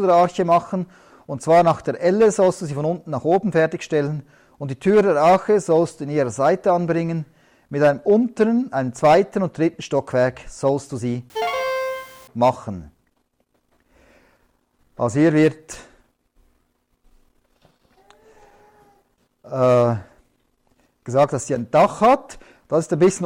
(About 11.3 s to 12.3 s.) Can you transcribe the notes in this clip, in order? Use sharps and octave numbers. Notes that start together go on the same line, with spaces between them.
A4
F5
C#6
C5